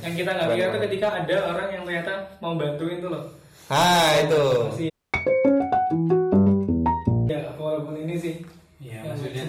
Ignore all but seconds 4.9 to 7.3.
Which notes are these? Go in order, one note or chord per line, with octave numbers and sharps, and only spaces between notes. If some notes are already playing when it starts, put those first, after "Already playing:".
C#7
C5
C#4
F#5
F#5
E3
F#4
G2
G3
E2
A#5
A#1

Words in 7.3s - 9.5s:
ya walaupun ini sih Iya, maksudnya